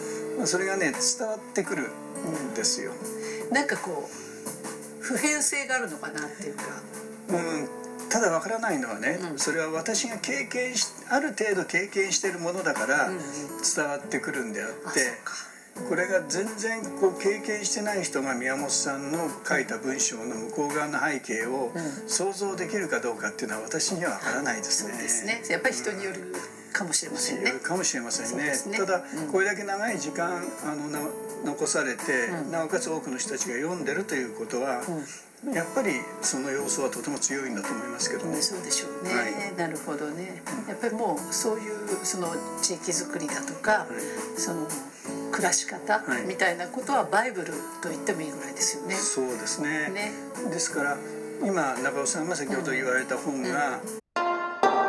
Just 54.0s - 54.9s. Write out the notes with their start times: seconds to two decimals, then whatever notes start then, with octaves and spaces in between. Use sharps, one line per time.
54.16 F4
54.63 G4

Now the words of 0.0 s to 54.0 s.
まあそれがね伝わってくるんですよ。なんかこう普遍性があるのかなっていうか。うん、ただわからないのはね、それは私が経験しある程度経験しているものだから伝わってくるんであって、あそっかこれが全然こう経験してない人が宮本さんの書いた文章の向こう側の背景を想像できるかどうかっていうのは私にはわからないですね。そうですね。やっぱり人によるかもしれませんね。かもしれませんね。ね。ただ、うん。これだけ長い時間あのな残されて、なおかつ多くの人たちが読んでるということは、やっぱりその要素はとても強いんだと思いますけどね。そうでしょうね、はい。なるほどね。やっぱりもうそういうその地域づくりだとか、その暮らし方はい。みたいなことはバイブルと言ってもいいぐらいですよね。そうですね。ね。ですから今中尾さんが先ほど言われた本が、